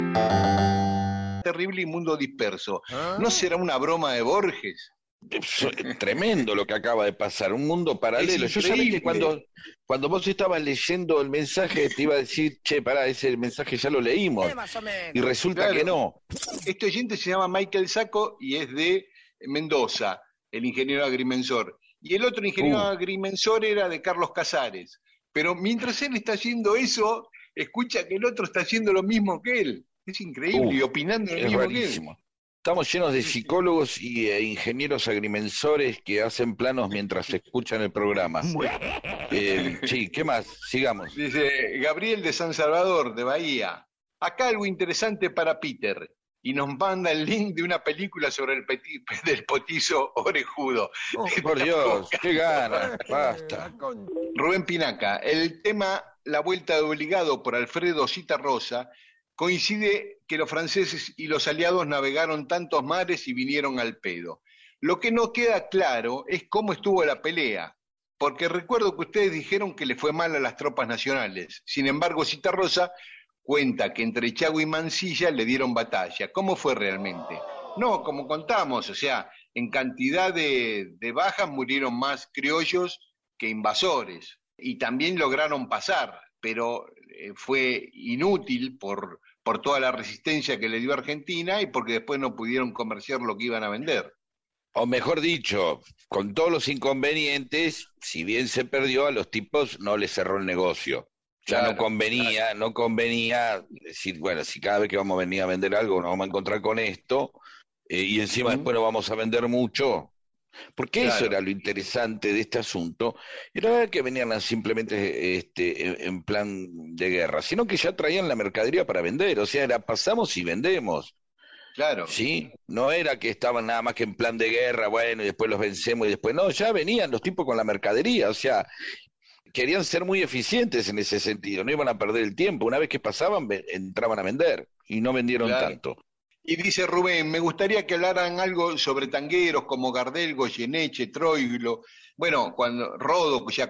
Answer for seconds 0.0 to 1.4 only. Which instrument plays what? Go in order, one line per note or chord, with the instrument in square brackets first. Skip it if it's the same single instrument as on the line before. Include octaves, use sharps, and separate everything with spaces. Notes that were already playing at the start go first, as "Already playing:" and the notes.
Already playing: [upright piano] F3 C4 G4
[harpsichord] A2
G2
G2
G2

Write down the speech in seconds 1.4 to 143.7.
terrible y Mundo Disperso. ¿No será una broma de Borges? Es tremendo lo que acaba de pasar, un mundo paralelo. Yo sabía que cuando, cuando vos estabas leyendo el mensaje te iba a decir, che, pará, ese mensaje ya lo leímos. Y resulta Claro. que no. Este oyente se llama Michael Saco y es de Mendoza, el ingeniero agrimensor. Y el otro ingeniero Uh. agrimensor era de Carlos Casares. Pero mientras él está haciendo eso, escucha que el otro está haciendo lo mismo que él. Es increíble, Uh, y opinando lo Es mismo que él. Estamos llenos de psicólogos y eh, ingenieros agrimensores que hacen planos mientras escuchan el programa. Eh, sí, ¿qué más? Sigamos. Dice Gabriel de San Salvador, de Bahía. Acá algo interesante para Peter. Y nos manda el link de una película sobre el peti- del potizo orejudo. Por Dios, qué gana, basta. Rubén Pinaca, el tema La Vuelta de Obligado por Alfredo Cita Rosa coincide que los franceses y los aliados navegaron tantos mares y vinieron al pedo. Lo que no queda claro es cómo estuvo la pelea, porque recuerdo que ustedes dijeron que le fue mal a las tropas nacionales. Sin embargo, Cita Rosa cuenta que entre Chago y Mansilla le dieron batalla. ¿Cómo fue realmente? No, como contamos, o sea, en cantidad de, bajas murieron más criollos que invasores y también lograron pasar, pero fue inútil por, por toda la resistencia que le dio Argentina y porque después no pudieron comerciar lo que iban a vender. O mejor dicho, con todos los inconvenientes, si bien se perdió, a los tipos no les cerró el negocio. Ya Claro, no convenía, no convenía decir, bueno, si cada vez que vamos a venir a vender algo nos vamos a encontrar con esto, eh, y encima después no vamos a vender mucho. Porque eso era lo interesante de este asunto. Y no era que venían simplemente este, en, plan de guerra, sino que ya traían la mercadería para vender. O sea, era pasamos y vendemos. Claro. ¿sí? No era que estaban nada más que en plan de guerra, bueno, y después los vencemos y después no, ya venían los tipos con la mercadería, o sea, querían ser muy eficientes en ese sentido, no iban a perder el tiempo, una vez que pasaban entraban a vender y no vendieron Claro. tanto. Y dice Rubén, me gustaría que hablaran algo sobre tangueros como Gardel, Goyeneche, Troilo. Bueno, cuando Rodo ya